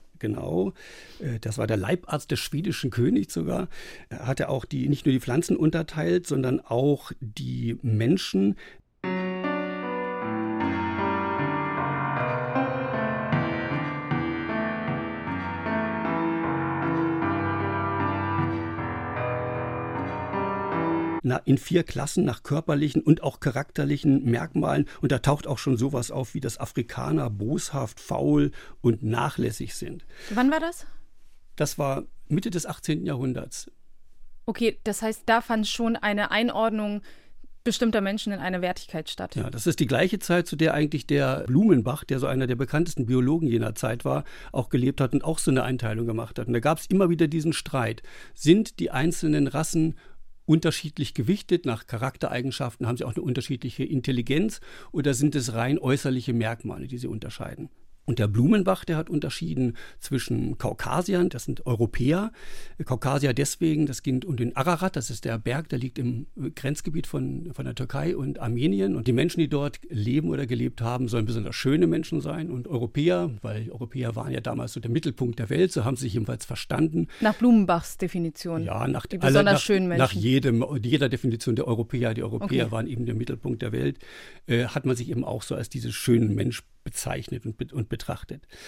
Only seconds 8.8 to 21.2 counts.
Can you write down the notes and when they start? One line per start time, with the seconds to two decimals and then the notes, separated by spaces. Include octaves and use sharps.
9.04 F#3
9.44 D4
9.83 B3
10.22 A2
10.60 F#2
10.98 G3
11.38 D3
11.77 F#1
12.16 B2
12.55 C4
12.93 A3
13.33 E2
13.71 D3
14.11 E2
14.49 A3
14.88 E2
15.27 F#2
15.66 A3
16.05 E3
16.43 F#1
16.82 E3
17.22 G2
17.60 G3
18.00 G2
18.38 E2
18.78 E1
19.16 B2
19.55 E1
19.95 F#2
20.33 G3
20.72 E3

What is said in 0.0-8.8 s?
Genau. äh, Das war der Leibarzt des schwedischen Königs sogar. Er hatte auch die, nicht nur die Pflanzen unterteilt, sondern auch die Menschen